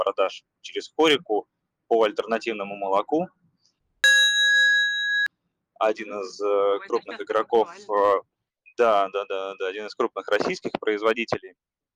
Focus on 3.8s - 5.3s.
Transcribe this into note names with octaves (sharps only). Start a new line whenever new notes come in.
G#6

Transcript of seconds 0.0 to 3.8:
продаж через Хорику по альтернативному молоку.